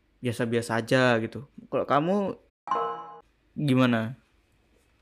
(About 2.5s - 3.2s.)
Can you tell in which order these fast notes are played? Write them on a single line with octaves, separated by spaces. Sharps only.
G#5 C6 A#4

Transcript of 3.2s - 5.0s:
gimana